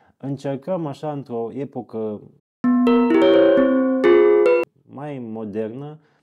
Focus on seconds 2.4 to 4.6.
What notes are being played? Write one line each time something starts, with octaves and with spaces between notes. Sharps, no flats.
B3
A#4
E4 G4
C#5
C5
C4
F4 G#4
B4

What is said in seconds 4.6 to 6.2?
mai modernă